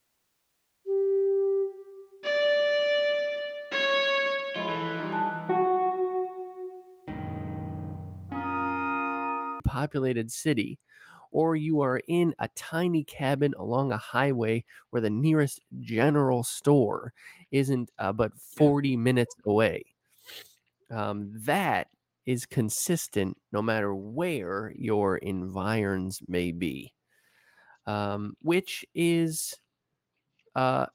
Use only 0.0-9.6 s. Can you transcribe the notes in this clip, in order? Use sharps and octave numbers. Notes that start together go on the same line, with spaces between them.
G4
D5
C#5
F3 G#3 E4 F4 D#5 B5
E3 A4
G3 D#4 F4
G#5 A5 F#6
F#4
C#2 F#2 A#2 D#3
C#4 F4 A#4 D#6